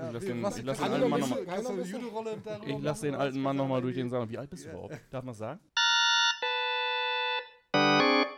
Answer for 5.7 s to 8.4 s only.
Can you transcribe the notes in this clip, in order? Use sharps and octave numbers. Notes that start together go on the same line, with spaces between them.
A#5 F6 F#6 A6
B4 A5
D3 G3 D4 B4 F#5 D#6
C4 D4 G#4 D5 C#6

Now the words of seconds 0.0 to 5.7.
ich lasse den, ich lass den ich alten noch Mann nochmal. Ich lasse den alten Mann nochmal durch den Saal. Wie alt bist du überhaupt? Darf man sagen?